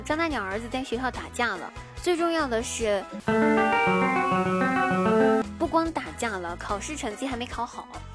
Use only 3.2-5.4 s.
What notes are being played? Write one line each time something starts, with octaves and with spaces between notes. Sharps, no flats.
A3
D4
G4
A#4
F#3
C4
F#4
F#3
F#3
C4
F#4
F#3
A3
C4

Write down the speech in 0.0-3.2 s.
张大鸟儿子在学校打架了。最重要的是，